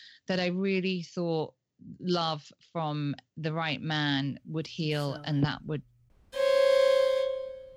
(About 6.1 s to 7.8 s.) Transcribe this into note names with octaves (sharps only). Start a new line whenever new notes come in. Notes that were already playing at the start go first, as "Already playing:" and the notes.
C5 C#5